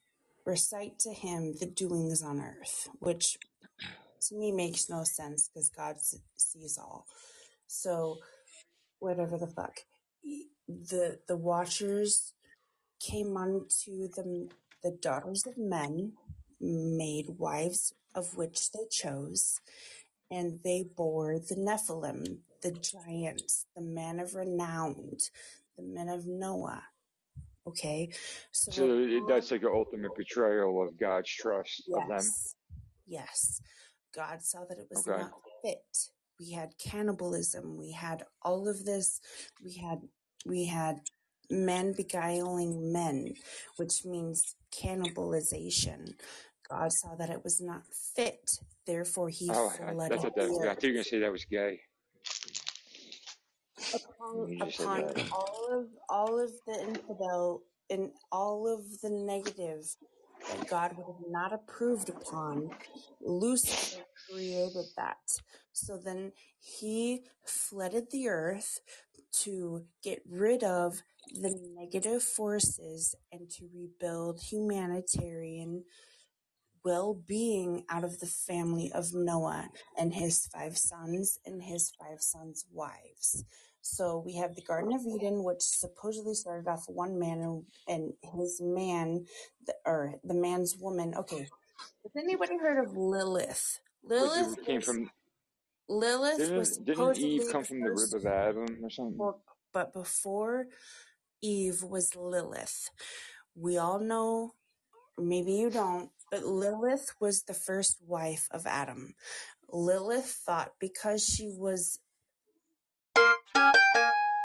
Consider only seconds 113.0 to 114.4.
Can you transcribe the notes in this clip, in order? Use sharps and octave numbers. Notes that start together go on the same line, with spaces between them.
A#3 C6
C#4 G4 G#5
G5
A#3 G#5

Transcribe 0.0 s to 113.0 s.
recite to him the doings on earth, which to me makes no sense because God s- sees all. So whatever the fuck, the the watchers came unto the the daughters of men, made wives of which they chose, and they bore the Nephilim, the giants, the men of renown, the men of Noah. Okay, so so it, that's like an ultimate betrayal of God's trust of them. yes, yes, God saw that it was Okay, not fit. We had cannibalism. We had all of this. We had we had men beguiling men, which means cannibalization. God saw that it was not fit. Therefore, He oh, I, I flooded thought the that. I earth. thought you were gonna say that was gay. upon You just said upon that. all of all of the infidel and all of the negative that God would have not approved upon, Lucifer created that. So then he flooded the earth to get rid of the negative forces and to rebuild humanitarian well being out of the family of Noah and his five sons and his five sons' wives. So we have the Garden of Eden, which supposedly started off one man and, and his man, the, or the man's woman. Okay, has anybody heard of Lilith? Lilith came is from Lilith was Didn't didn't Eve come from the rib of Adam or something? Well, but before Eve was Lilith. We all know, maybe you don't, but Lilith was the first wife of Adam. Lilith thought because she was